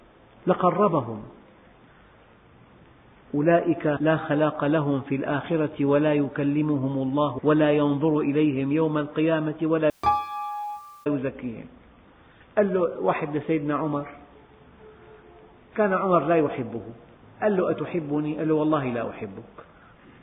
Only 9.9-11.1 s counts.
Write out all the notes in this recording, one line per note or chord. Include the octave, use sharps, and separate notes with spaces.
G#5 D6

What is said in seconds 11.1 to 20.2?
يزكيهم. قال له واحد لسيدنا عمر كان عمر لا يحبه. قال له أتحبني؟ قال له والله لا أحبك.